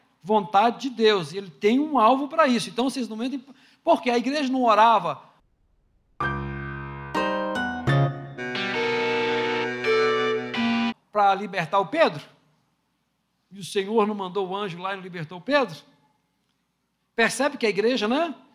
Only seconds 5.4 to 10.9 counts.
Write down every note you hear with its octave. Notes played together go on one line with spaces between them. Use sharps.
C#2 D6 G6
G3 D#4 C5
E2 F#5
C#3 F3 C#5 D#5 F5 A6
B2
G3
D#4 A4 A#4
A4 D5
A#3 G4 B4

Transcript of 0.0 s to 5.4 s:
vontade de Deus. E ele tem um alvo para isso. Então vocês não mentem. Porque a igreja não orava